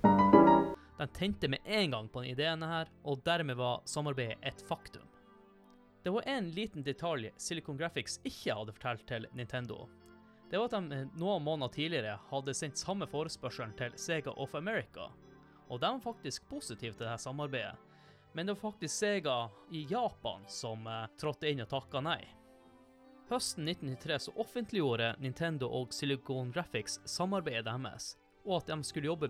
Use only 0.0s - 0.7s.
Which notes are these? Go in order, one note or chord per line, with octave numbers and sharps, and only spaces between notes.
G2 A#5
B5
E3 G3 C#4 E4 B5
A#5